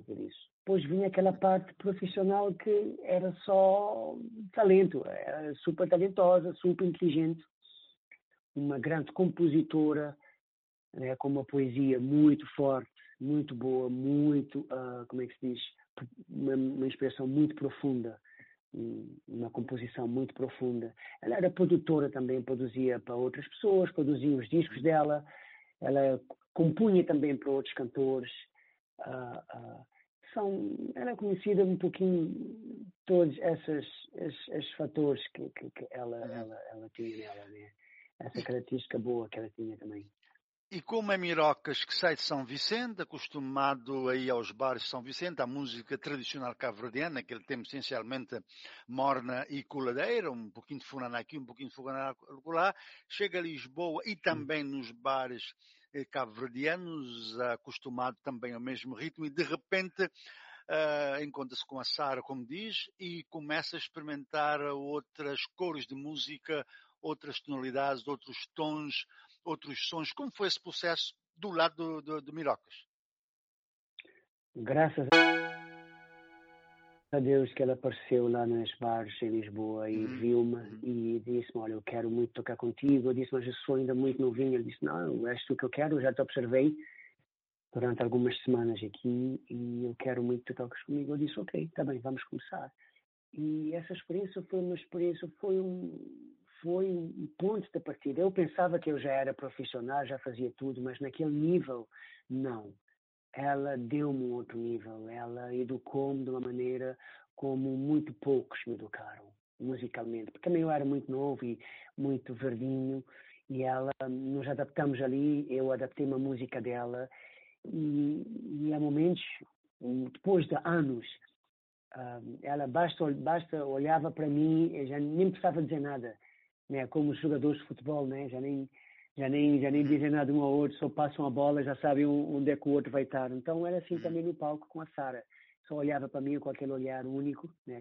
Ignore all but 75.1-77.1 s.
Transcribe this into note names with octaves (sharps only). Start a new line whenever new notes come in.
E3 F#5 G#5 F#6 C#7